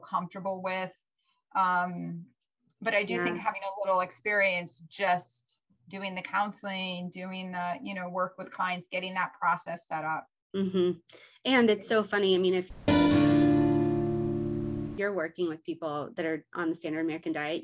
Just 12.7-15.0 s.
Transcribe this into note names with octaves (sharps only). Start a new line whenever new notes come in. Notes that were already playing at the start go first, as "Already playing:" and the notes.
D4 F4 A#4 B4
A2 D3 F4